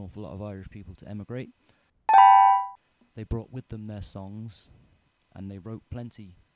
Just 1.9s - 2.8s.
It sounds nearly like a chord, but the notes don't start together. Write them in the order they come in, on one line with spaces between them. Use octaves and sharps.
A5 G5 B5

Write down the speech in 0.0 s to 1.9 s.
awful lot of Irish people to emigrate.